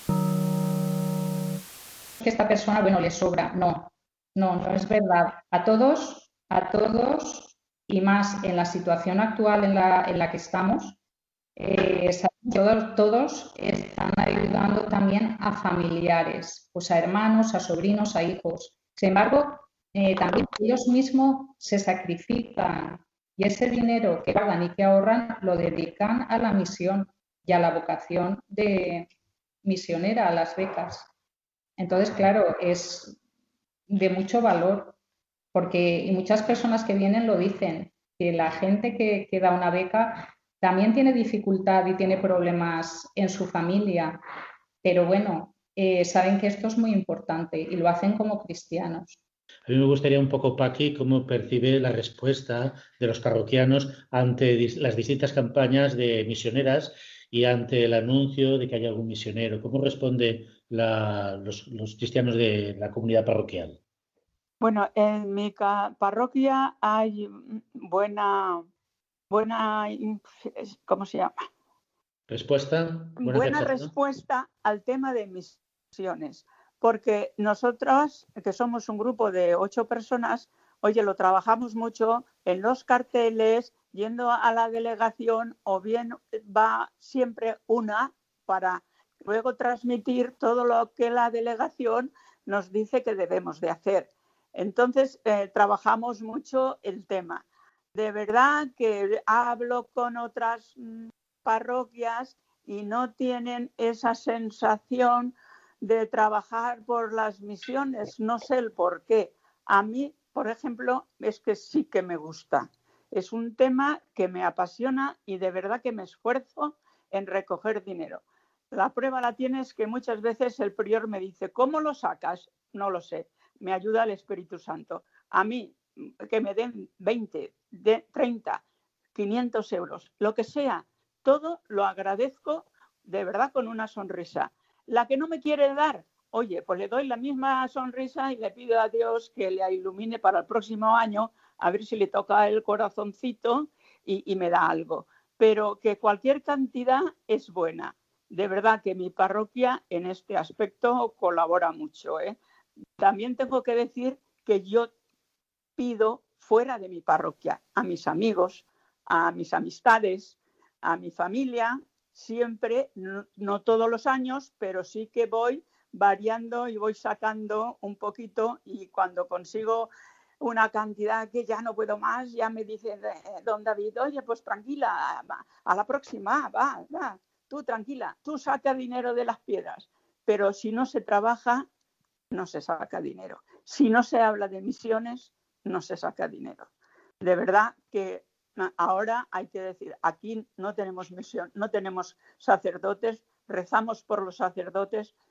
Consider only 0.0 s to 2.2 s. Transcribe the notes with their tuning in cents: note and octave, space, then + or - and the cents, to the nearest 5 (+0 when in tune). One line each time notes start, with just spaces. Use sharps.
D#3 +0 F#3 +15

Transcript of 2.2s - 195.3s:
que esta persona, bueno, le sobra. No, no, no es verdad. A todos, a todos, y más en la situación actual en la, en la que estamos, eh, todos, están ayudando también a familiares, pues a hermanos, a sobrinos, a hijos. Sin embargo, eh, también ellos mismos se sacrifican y ese dinero que pagan y que ahorran lo dedican a la misión y a la vocación de misionera, a las becas. Entonces, claro, es de mucho valor, porque y muchas personas que vienen lo dicen, que la gente que, que da una beca también tiene dificultad y tiene problemas en su familia, pero bueno, eh, saben que esto es muy importante y lo hacen como cristianos. A mí me gustaría un poco, Paqui, cómo percibe la respuesta de los parroquianos ante las distintas campañas de misioneras y ante el anuncio de que haya algún misionero? ¿Cómo responden los, cristianos de la comunidad parroquial? Bueno, en mi parroquia hay buena, buena, ¿cómo se llama? Respuesta. Buena, respuesta al tema de misiones, porque nosotros, que somos un grupo de ocho personas, oye, lo trabajamos mucho en los carteles, yendo a la delegación o bien va siempre una para luego transmitir todo lo que la delegación nos dice que debemos de hacer. Entonces, eh, trabajamos mucho el tema. De verdad que hablo con otras mm, parroquias y no tienen esa sensación de trabajar por las misiones. No sé el por qué. A mí, por ejemplo, es que sí que me gusta. Es un tema que me apasiona y de verdad que me esfuerzo en recoger dinero. La prueba la tienes que muchas veces el prior me dice, ¿cómo lo sacas? No lo sé. Me ayuda el Espíritu Santo. A mí, que me den 20, 30, 500 euros, lo que sea, todo lo agradezco de verdad con una sonrisa. La que no me quiere dar, oye, pues le doy la misma sonrisa y le pido a Dios que le ilumine para el próximo año a ver si le toca el corazoncito y, me da algo. Pero que cualquier cantidad es buena. De verdad que mi parroquia en este aspecto colabora mucho. ¿eh? También tengo que decir que yo pido fuera de mi parroquia a mis amigos, a mis amistades, a mi familia, siempre, no, todos los años, pero sí que voy variando y voy sacando un poquito y cuando consigo una cantidad que ya no puedo más, ya me dice eh, don David, oye, pues tranquila, a la próxima, va, va, tú tranquila, tú saca dinero de las piedras, pero si no se trabaja, no se saca dinero. Si no se habla de misiones, no se saca dinero. De verdad que ahora hay que decir, aquí no tenemos misión, no tenemos sacerdotes, rezamos por los sacerdotes,